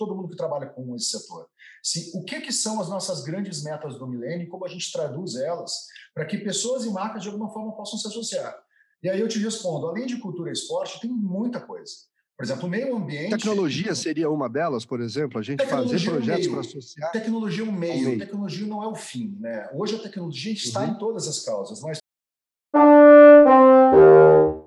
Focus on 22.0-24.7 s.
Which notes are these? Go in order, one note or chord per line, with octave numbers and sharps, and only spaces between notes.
D4
C4
D#2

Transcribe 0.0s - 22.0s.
todo mundo que trabalha com esse setor. Sim, o que, que são as nossas grandes metas do milênio e como a gente traduz elas para que pessoas e marcas de alguma forma possam se associar. E aí eu te respondo, além de cultura e esporte, tem muita coisa. Por exemplo, o meio ambiente. Tecnologia seria uma delas, por exemplo, a gente fazer é projetos para associar. Tecnologia é um meio, meio, tecnologia não é o fim. Né? Hoje a tecnologia está uhum. em todas as causas, mas,